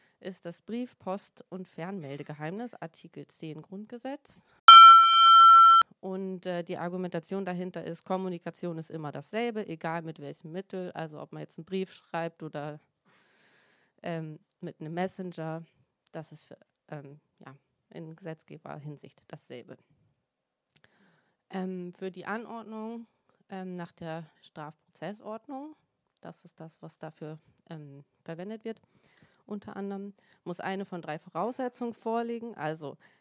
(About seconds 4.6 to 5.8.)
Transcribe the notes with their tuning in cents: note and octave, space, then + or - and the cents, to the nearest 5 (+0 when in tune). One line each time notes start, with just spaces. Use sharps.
E6 +35